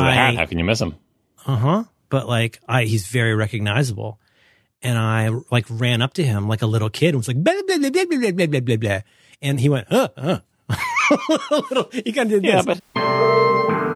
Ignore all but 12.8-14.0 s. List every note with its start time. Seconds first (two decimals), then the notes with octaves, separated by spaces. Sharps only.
12.96 C3 G3 A3 C6
13.18 A4 A#4 E5
13.68 E2 A2 D3